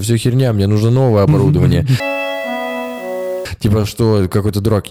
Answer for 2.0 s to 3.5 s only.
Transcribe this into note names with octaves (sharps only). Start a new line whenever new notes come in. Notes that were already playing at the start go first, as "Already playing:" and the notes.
Already playing: C#4 E5
B3
F#3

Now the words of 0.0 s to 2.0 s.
все херня, мне нужно новое оборудование.